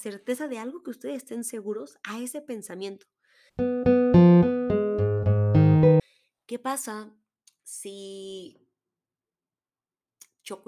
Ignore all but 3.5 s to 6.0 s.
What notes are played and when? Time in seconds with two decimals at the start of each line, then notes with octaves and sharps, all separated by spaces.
3.59 B3
3.86 B3
4.14 F3
4.43 B3
4.70 G#3
4.98 G#2
5.26 G#2
5.55 D#3
5.83 B4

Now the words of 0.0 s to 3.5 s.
certeza de algo que ustedes estén seguros a ese pensamiento.